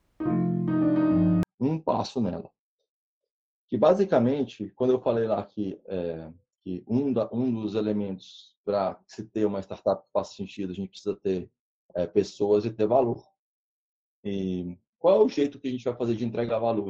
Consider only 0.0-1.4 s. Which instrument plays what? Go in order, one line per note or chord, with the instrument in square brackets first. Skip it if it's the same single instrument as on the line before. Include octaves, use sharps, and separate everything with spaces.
[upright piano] D#4
[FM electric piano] C3 F3 A3 [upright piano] F4
[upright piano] D#4
D4
D#4
[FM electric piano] G2 F3 C4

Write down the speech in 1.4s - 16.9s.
um passo nela. Que basicamente, quando eu falei lá que, é, que um, da, um dos elementos para se ter uma startup que faça sentido, a gente precisa ter é, pessoas e ter valor. E qual é o jeito que a gente vai fazer de entregar valor?